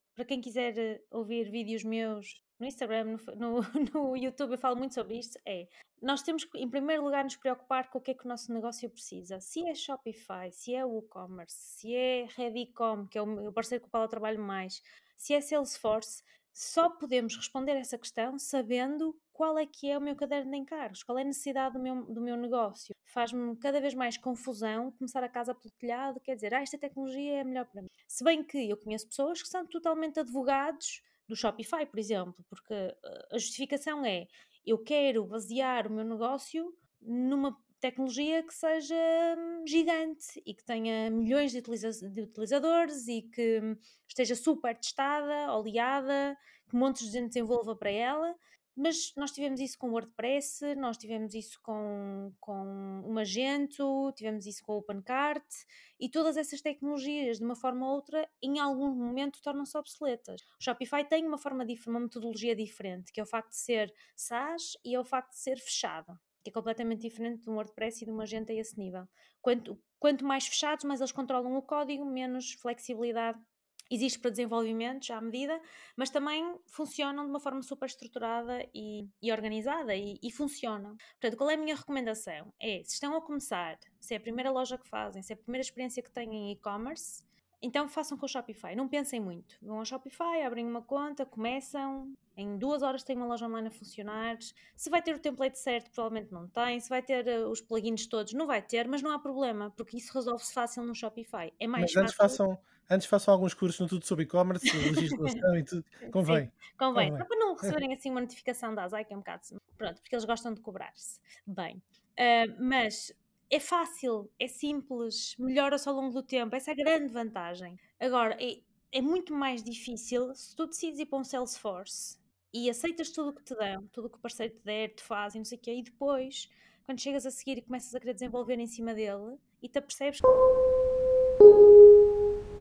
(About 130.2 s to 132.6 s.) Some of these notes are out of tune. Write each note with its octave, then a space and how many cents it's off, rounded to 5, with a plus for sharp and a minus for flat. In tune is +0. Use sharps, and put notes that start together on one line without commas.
C5 -30
G#4 -10